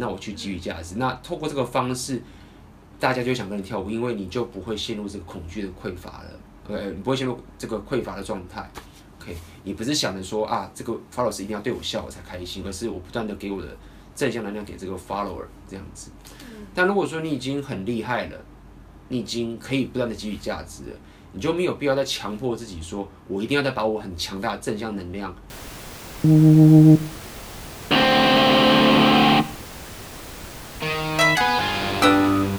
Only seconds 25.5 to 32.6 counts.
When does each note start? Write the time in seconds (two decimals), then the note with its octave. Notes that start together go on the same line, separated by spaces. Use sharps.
26.24 D#3
27.91 D2 C4
30.82 D#3
31.19 E5 B5
31.37 G#4 B4 F#5
31.58 G2 F4
32.02 D4 B4 G5 D#6 E6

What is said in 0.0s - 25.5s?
那我去给予价值，那透过这个方式，大家就想跟你跳舞，因为你就不会陷入这个恐惧的匮乏了，对，你不会陷入这个匮乏的状态。OK，你不是想着说啊，这个 follow 是一定要对我笑我才开心，而是我不断的给我的 正向能量给这个 follower 这样子。但如果说你已经很厉害了，你已经可以不断的给予价值了。你就没有必要再强迫自己说，我一定要再把我很强大的正向能量